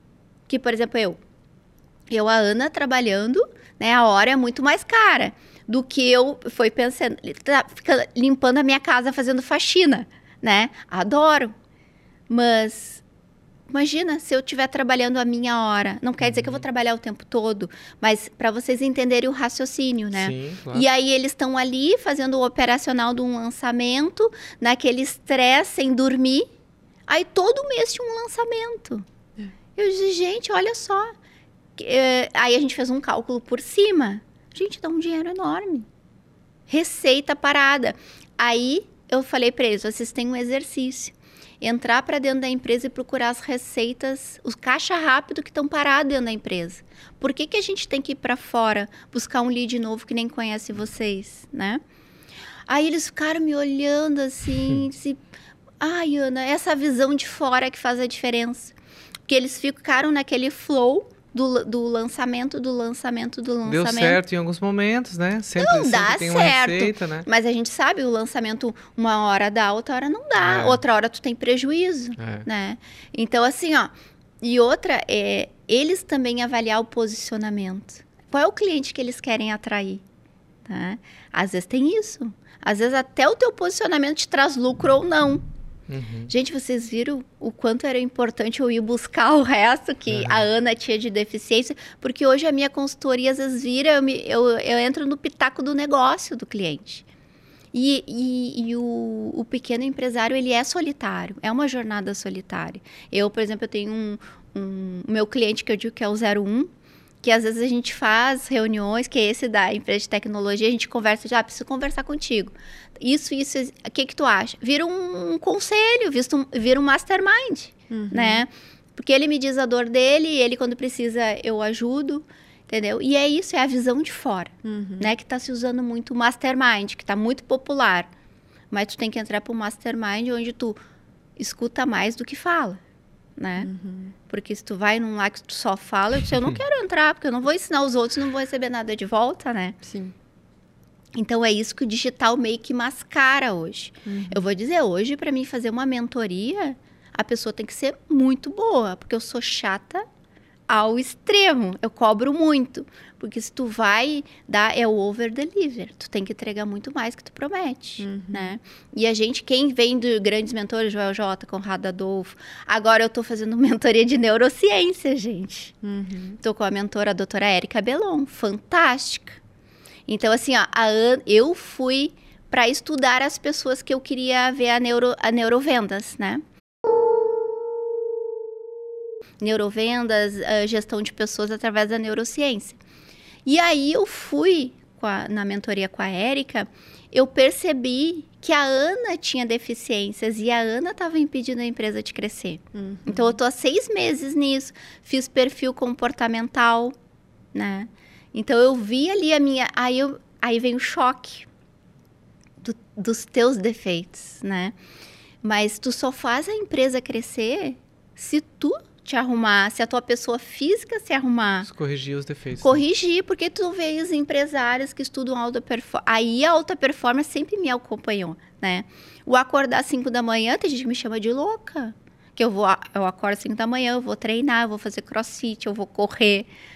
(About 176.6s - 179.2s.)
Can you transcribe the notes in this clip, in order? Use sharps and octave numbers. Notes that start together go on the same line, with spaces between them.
A4 A#4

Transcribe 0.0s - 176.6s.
Que, por exemplo, eu, eu, a Ana, trabalhando, né, a hora é muito mais cara do que eu foi pensando, tá, fica limpando a minha casa, fazendo faxina, né? Adoro. Mas imagina se eu estiver trabalhando a minha hora. Não quer dizer que eu vou trabalhar o tempo todo, mas para vocês entenderem o raciocínio, né? Sim, claro. E aí eles estão ali fazendo o operacional de um lançamento, naquele estresse, sem dormir. Aí todo mês tinha um lançamento. Eu disse, gente, olha só. Eh, Aí a gente fez um cálculo por cima. Gente, dá um dinheiro enorme. Receita parada. Aí eu falei para eles, vocês têm um exercício. Entrar para dentro da empresa e procurar as receitas, os caixa rápido que estão parados dentro da empresa. Por que, que a gente tem que ir para fora buscar um lead novo que nem conhece vocês, né? Aí eles ficaram me olhando assim, disse, ai Ana, essa visão de fora que faz a diferença. Porque eles ficaram naquele flow do, do lançamento, do lançamento, do lançamento. Deu certo em alguns momentos, né? Sempre, Não dá sempre certo. receita, né? Mas a gente sabe, o lançamento uma hora dá, outra hora não dá. É. Outra hora tu tem prejuízo, É. né? Então, assim, ó. E outra, é eles também avaliar o posicionamento. Qual é o cliente que eles querem atrair? Tá? Às vezes tem isso. Às vezes até o teu posicionamento te traz lucro ou não. Uhum. Gente, vocês viram o quanto era importante eu ir buscar o resto que Uhum. a Ana tinha de deficiência? Porque hoje a minha consultoria às vezes vira, eu, me- eu, eu entro no pitaco do negócio do cliente. E, e- e o, o pequeno empresário, ele é solitário, é uma jornada solitária. Eu, por exemplo, eu tenho um, um meu cliente que eu digo que é o 01, que às vezes a gente faz reuniões, que é esse da empresa de tecnologia, a gente conversa, já ah, preciso conversar contigo. Isso, isso, o que que tu acha? Vira um, um conselho, visto um- vira um mastermind, né? Porque ele me diz a dor dele, ele quando precisa eu ajudo, entendeu? E é isso, é a visão de fora, Uhum. né? Que tá se usando muito o mastermind, que tá muito popular. Mas tu tem que entrar pro mastermind onde tu escuta mais do que fala, né? Porque se tu vai num lá que tu só fala, eu, disse, eu não quero entrar, porque eu não vou ensinar os outros, não vou receber nada de volta, né? Sim. Então é isso que o digital meio que mascara hoje. Eu vou dizer, hoje, para mim fazer uma mentoria, a pessoa tem que ser muito boa, porque eu sou chata ao extremo. Eu cobro muito. Porque se tu vai dar, é o over deliver. Tu tem que entregar muito mais que tu promete, né? E a gente, quem vem de grandes mentores, Joel J, Conrado Adolfo, agora eu tô fazendo mentoria de neurociência, gente. Uhum. Tô com a mentora a doutora Érica Belon, fantástica. Então, assim, ó, a An- eu fui para estudar as pessoas que eu queria ver a, neuro, a neurovendas, né?